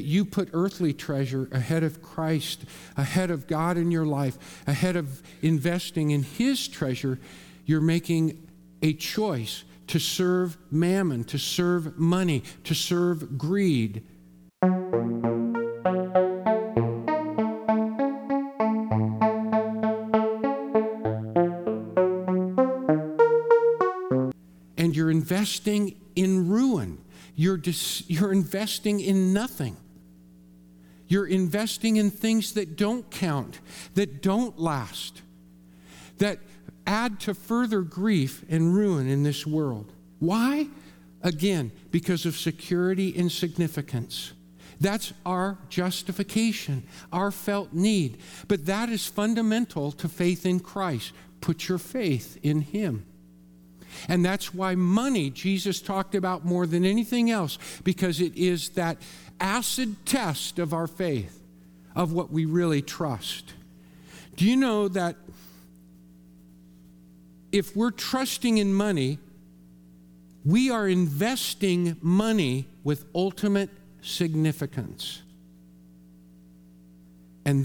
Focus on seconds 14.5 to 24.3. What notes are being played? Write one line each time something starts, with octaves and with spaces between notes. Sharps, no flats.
F#3
A#2
A#2
A#4
F#3
F#3
A3
A#2
D#4
A3
A3
C#4
C#4
A3
A2
A3
A3
A3
A3
C#4
A3
A2
F3
A2
F#3
F#3
C4
D#3
A#4
A#4
F#4
C3